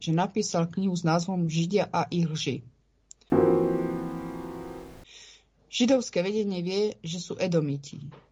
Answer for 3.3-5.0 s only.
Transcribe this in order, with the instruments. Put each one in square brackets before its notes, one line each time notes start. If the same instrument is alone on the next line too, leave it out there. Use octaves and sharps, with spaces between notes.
[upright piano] E3 F3 A#3 C4 F#4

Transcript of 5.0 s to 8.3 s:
Židovské vedenie vie, že sú edomiti,